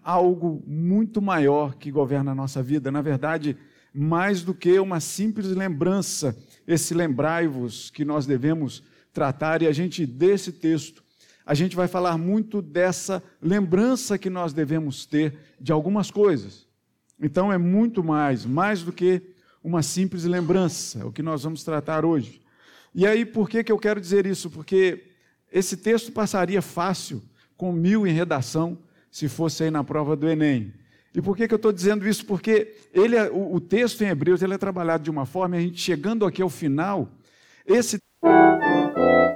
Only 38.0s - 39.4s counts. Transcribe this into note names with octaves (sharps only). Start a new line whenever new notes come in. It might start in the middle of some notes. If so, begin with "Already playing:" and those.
E2 G3 E4 F#4 A4 F#5
G#1 D3 E3 F3 D4 A5
F2 B3 C4 D4 E5